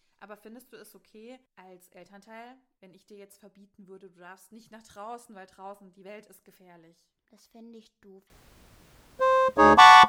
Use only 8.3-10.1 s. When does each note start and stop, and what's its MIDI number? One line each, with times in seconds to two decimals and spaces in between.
9.20 9.48 72
9.58 9.73 38
9.58 9.73 63
9.58 9.73 68
9.58 9.73 73
9.78 10.03 78
9.78 10.03 81
9.78 10.03 83
9.78 10.03 85
9.78 10.03 86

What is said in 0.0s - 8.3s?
Aber findest du es okay als Elternteil, wenn ich dir jetzt verbieten würde, du darfst nicht nach draußen, weil draußen die Welt ist gefährlich? Das fände ich doof.